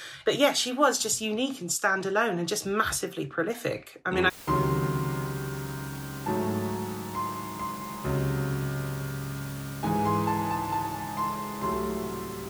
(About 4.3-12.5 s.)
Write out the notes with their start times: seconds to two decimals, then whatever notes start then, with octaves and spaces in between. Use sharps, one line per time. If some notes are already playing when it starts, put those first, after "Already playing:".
4.47 C#2 C3 D#3 F#3 C6
6.26 G#2 F#3 A3 A5
7.15 C6
7.59 C6
8.04 C#2 C3 F#3
9.83 G#2 E3 G#3 G#5
10.05 C6
10.27 A5
10.51 A5
10.72 A5
11.17 C6
11.61 C2 C3 F#3 A3 C6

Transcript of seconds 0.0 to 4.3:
but yeah she was just unique and standalone and just massively prolific i mean Mm.